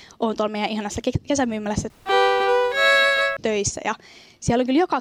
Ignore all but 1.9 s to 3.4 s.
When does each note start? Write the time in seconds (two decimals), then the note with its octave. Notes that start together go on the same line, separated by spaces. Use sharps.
2.07 G4 B4
2.45 B4
2.74 C#5 E5